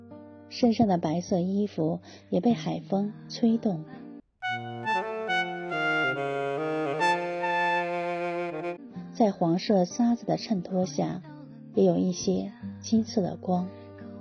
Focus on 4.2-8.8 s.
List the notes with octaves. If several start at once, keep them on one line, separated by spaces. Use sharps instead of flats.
A#2 F#5
A3 A5
F#3
A3
F3 F#5
D#3 F5
C3
C#3
D#3
C#3
D#3
F3 A5
A5
D#3
F3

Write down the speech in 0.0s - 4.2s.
身上的白色衣服也被海风吹动。